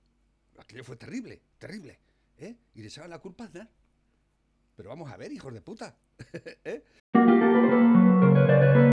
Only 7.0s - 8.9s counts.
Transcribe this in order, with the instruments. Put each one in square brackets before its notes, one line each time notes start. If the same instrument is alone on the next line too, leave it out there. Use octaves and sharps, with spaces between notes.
[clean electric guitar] A#3 F#4
F4 G4
A#3 G4 A4
B4
C5
A#3 A4 B4
F#3
C#3 A#4 C5
B4 C#5
C#3 C5 D5
B4 C#5
A#3 A4 B4